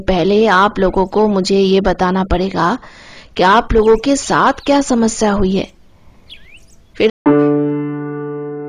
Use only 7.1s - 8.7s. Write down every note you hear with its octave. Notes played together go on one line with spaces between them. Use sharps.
D3 D4